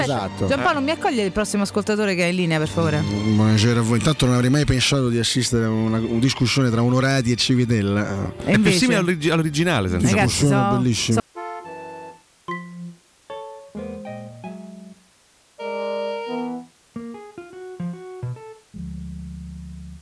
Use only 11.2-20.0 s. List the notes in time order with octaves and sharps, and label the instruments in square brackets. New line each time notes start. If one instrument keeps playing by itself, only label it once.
[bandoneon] F4 A4
F#2 E3 A5
[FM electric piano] F3 [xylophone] C6 B6
[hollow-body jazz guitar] A4 [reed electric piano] C#5
[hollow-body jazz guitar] E2 A#3 B3 [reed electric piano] G#3 C5
[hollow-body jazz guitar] A#2 D#5 G5
[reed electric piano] F#3 [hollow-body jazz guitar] G#3 E5 G#5
[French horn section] G#3 D5 [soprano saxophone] A#4
[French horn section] E3 B3
[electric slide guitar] A#3
G#4
F4
F#4
F3
F#4
B2
A4
[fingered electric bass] D2 F3 G#3